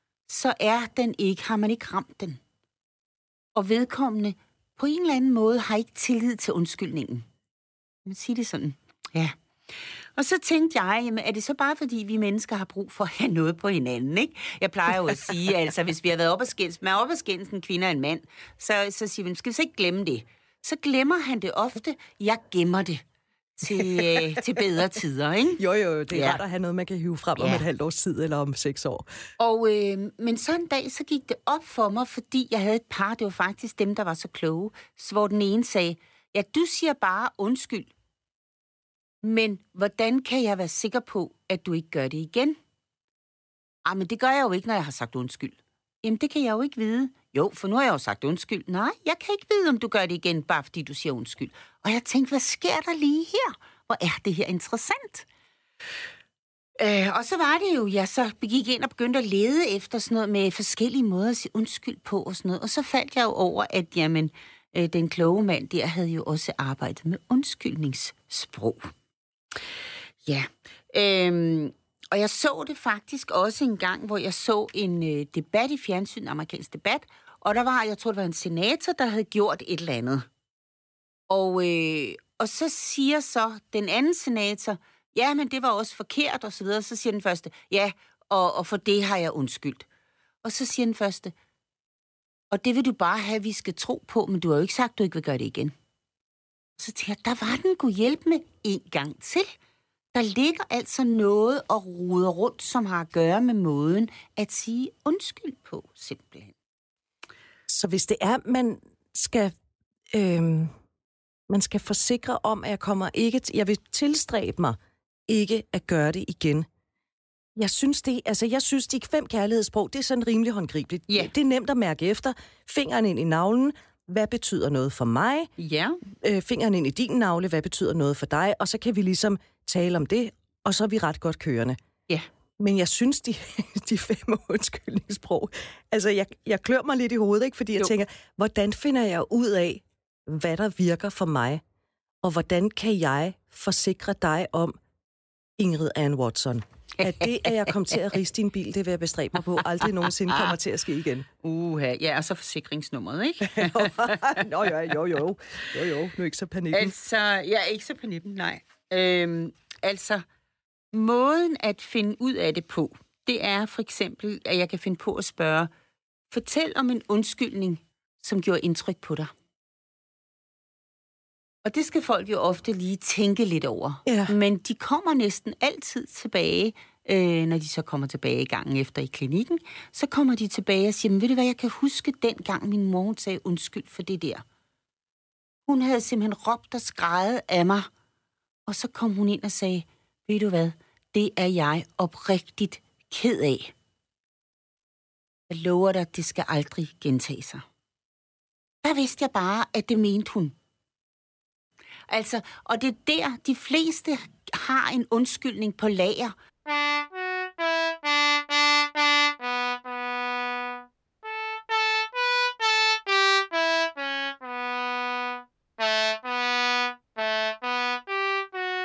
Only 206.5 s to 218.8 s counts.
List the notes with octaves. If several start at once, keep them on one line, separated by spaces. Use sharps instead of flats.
D4
F#4
E4
D4
D4
D4
B3
B3
A4
A4
B4
A4
G4
E4
C#4
B3
A3
B3
A3
B3
G4
F#4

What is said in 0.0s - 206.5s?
så er den ikke, har man ikke ramt den. Og vedkommende på en eller anden måde har ikke tillid til undskyldningen. Man siger det sådan. Ja. Og så tænkte jeg, jamen, er det så bare fordi, vi mennesker har brug for at have noget på hinanden, ikke? Jeg plejer jo at sige, altså, hvis vi har været op og skændes, man er op og skændes en kvinde og en mand, så, så siger vi, skal vi så ikke glemme det? Så glemmer han det ofte, jeg gemmer det til, øh, til bedre tider, ikke? Jo, jo, det er ja. rart at have noget, man kan hive frem ja. om et halvt års tid eller om seks år. Og, øh, men så en dag, så gik det op for mig, fordi jeg havde et par, det var faktisk dem, der var så kloge, hvor den ene sagde, ja, du siger bare undskyld, men hvordan kan jeg være sikker på, at du ikke gør det igen? Ah, men det gør jeg jo ikke, når jeg har sagt undskyld. Jamen, det kan jeg jo ikke vide. Jo, for nu har jeg jo sagt undskyld. Nej, jeg kan ikke vide, om du gør det igen, bare fordi du siger undskyld. Og jeg tænkte, hvad sker der lige her? Hvor er det her interessant? Øh, og så var det jo, jeg så gik ind og begyndte at lede efter sådan noget med forskellige måder at sige undskyld på og sådan noget. Og så faldt jeg jo over, at jamen, øh, den kloge mand der havde jo også arbejdet med undskyldningssprog. Ja, øhm, og jeg så det faktisk også en gang, hvor jeg så en øh, debat i fjernsyn, amerikansk debat, og der var, jeg tror, det var en senator, der havde gjort et eller andet. Og, øh, og så siger så den anden senator, ja, men det var også forkert, og så videre. Så siger den første, ja, og, og for det har jeg undskyldt. Og så siger den første, og det vil du bare have, at vi skal tro på, men du har jo ikke sagt, at du ikke vil gøre det igen. Så tænkte jeg, der var den kunne hjælpe med en gang til. Der ligger altså noget og ruder rundt, som har at gøre med måden at sige undskyld på, simpelthen. Så hvis det er, man skal, øh, man skal forsikre om, at jeg kommer ikke, jeg vil tilstræbe mig ikke at gøre det igen. Jeg synes, det, altså jeg synes, de fem kærlighedssprog, det er sådan rimelig håndgribeligt. Ja. Det er nemt at mærke efter. Fingeren ind i navlen, hvad betyder noget for mig? Ja. Øh, fingeren ind i din navle, hvad betyder noget for dig? Og så kan vi ligesom tale om det, og så er vi ret godt kørende. Ja. Men jeg synes, de, de fem undskyldningssprog, altså jeg, jeg klør mig lidt i hovedet, ikke? fordi jeg jo. tænker, hvordan finder jeg ud af, hvad der virker for mig? Og hvordan kan jeg forsikre dig om, Ingrid Ann Watson, at det, at jeg kom til at riste din bil, det vil jeg bestræbe mig på, aldrig nogensinde kommer til at ske igen. Uha, ja, og så forsikringsnummeret, ikke? Nå ja, jo, jo. Jo, jo, nu er ikke så panikken. Altså, jeg er ikke så panikken, nej. Øhm, altså, måden at finde ud af det på, det er for eksempel, at jeg kan finde på at spørge, fortæl om en undskyldning, som gjorde indtryk på dig. Og det skal folk jo ofte lige tænke lidt over. Ja. Men de kommer næsten altid tilbage, øh, når de så kommer tilbage i gangen efter i klinikken, så kommer de tilbage og siger, ved du hvad, jeg kan huske dengang min mor sagde undskyld for det der. Hun havde simpelthen råbt og skrejet af mig, og så kom hun ind og sagde, ved du hvad, det er jeg oprigtigt ked af. Jeg lover dig, det skal aldrig gentage sig. Der vidste jeg bare, at det mente hun. Altså, og det er der, de fleste har en undskyldning på lager,